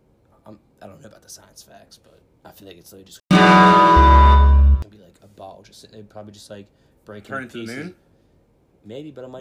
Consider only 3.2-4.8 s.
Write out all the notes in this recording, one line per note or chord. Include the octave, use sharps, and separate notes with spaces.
E2 G#2 B2 F#3
C#2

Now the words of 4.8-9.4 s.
gonna be like a ball. Just probably just like break Turn into into the moon? Maybe, but it might.